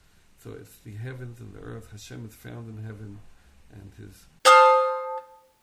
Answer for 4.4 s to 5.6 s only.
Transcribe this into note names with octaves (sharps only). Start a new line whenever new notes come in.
C5 A5 D#6 F6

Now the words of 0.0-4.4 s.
So it's the heavens and the earth. Hashem is found in heaven, and his